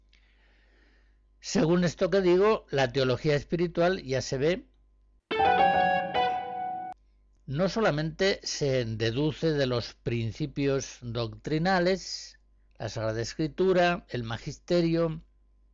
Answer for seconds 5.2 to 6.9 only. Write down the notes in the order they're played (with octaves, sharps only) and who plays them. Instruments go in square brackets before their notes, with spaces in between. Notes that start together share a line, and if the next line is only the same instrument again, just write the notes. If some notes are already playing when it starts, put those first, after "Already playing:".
[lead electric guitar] A4
[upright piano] G5
[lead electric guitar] B4 [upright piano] F#5
[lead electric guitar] C#5 [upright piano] G5
[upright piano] F#5
[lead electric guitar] B4 [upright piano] F#5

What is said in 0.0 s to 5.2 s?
Según esto que digo, la teología espiritual ya se ve